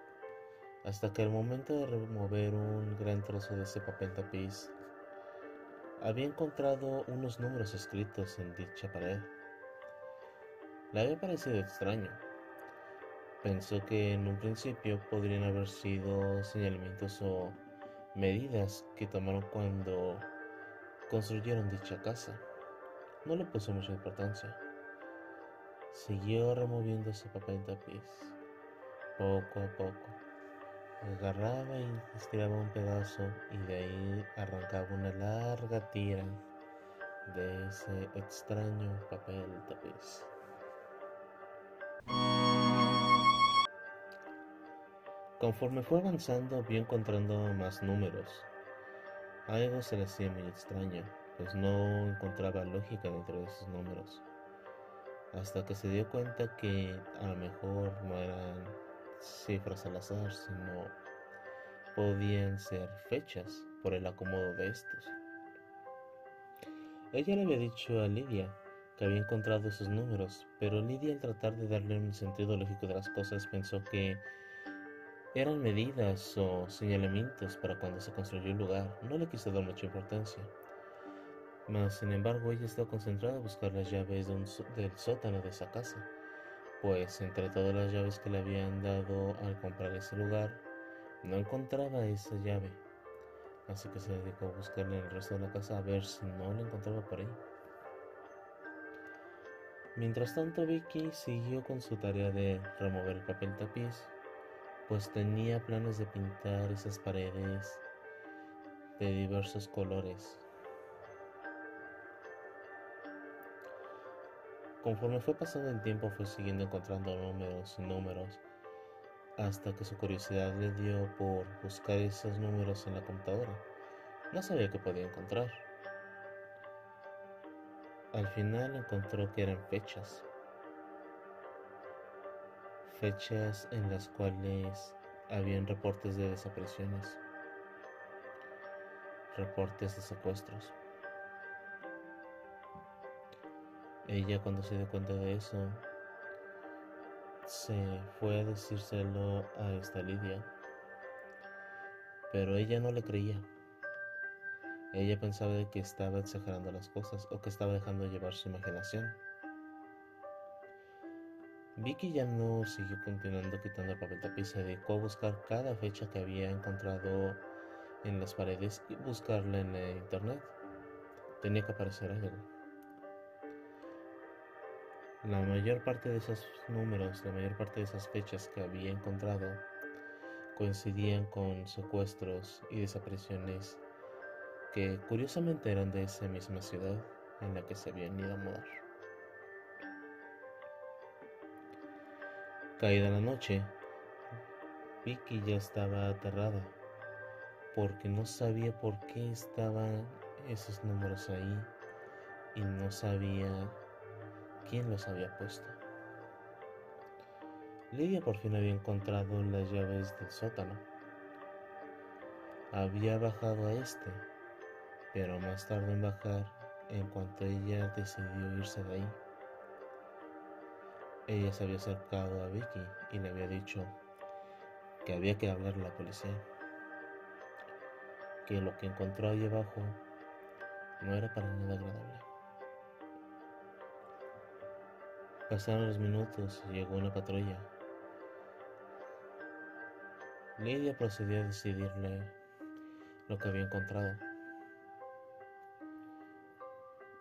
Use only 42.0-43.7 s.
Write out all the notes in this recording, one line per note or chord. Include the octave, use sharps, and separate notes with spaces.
B2 G#3 B3 D#4 C#6
C#6